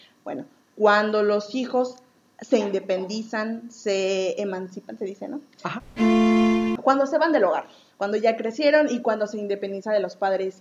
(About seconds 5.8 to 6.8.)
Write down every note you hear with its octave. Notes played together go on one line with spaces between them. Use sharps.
A3 F4